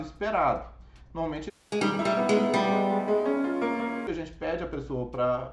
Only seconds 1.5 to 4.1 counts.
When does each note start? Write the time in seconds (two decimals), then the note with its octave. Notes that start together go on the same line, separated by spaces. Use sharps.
1.72 G#3
1.81 D#3 G3
1.99 E4
2.05 G3
2.17 B3
2.29 G#3
2.35 E4
2.54 G3 B3
2.71 G#3
2.89 G#3
3.08 G#3
3.26 C#4
3.44 F4
3.62 A#3
3.80 A#3